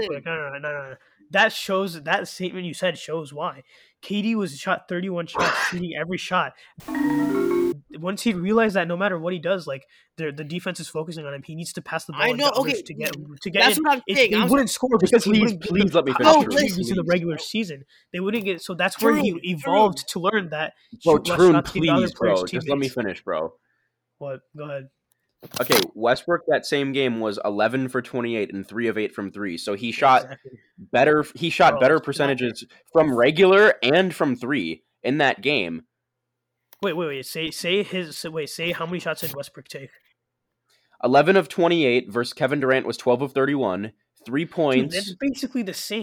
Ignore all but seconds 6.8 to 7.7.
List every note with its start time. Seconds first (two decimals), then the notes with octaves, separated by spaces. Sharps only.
6.88 C4 D#4
6.95 D4
7.04 D3
7.10 D4
7.19 G3 C4
7.30 G4
7.34 G3 F4
7.50 C4 F4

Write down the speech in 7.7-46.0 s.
Once he realized that no matter what he does, like the the defense is focusing on him, he needs to pass the ball I on know, okay, to get to get That's in. what I'm If saying. they I'm wouldn't score because he wouldn't get please the let me finish, Tarun. opportunities in the oh, please. regular season. They wouldn't get so that's where True, he evolved to learn that Bro, shoot less Tarun, shots, give the other please, players bro. Just let me finish, bro. What? Go ahead. Okay, Westbrook that same game was 11 for 28 and 3 of 8 from 3. So he shot Exactly. better he shot Bro, better percentages from regular and from 3 in that game. Wait, wait, wait. Say say his wait. Say how many shots did Westbrook take? 11 of 28 versus Kevin Durant was 12 of 31. 3 Dude, points. that's basically the same.